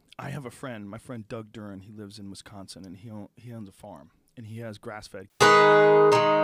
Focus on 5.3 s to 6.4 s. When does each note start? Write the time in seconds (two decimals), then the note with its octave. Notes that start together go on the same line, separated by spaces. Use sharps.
5.41 D#3 G#3 D#4 G#4 B4
6.12 D#3 G#3 D#4